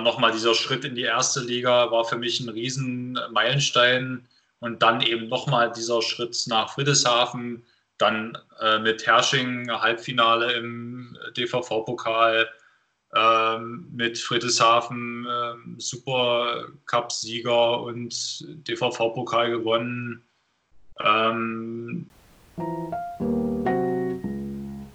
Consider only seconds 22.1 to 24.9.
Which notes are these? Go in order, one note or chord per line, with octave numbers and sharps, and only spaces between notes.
E3 F3 A#5
F5
D#2 G3 A#3 B3
C3 F#3 C4 F#4 F#5 A#6
C#2